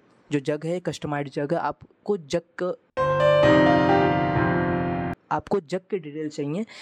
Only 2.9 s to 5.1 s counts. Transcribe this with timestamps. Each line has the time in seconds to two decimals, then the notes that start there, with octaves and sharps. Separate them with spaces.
2.97 G1 C5
3.20 D5
3.43 F2 C3 F3 D#4
3.66 F4
3.89 G1 G4
4.35 F2 C3 F3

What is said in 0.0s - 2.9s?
जो जग है कस्टमाइज जग है, आपको जग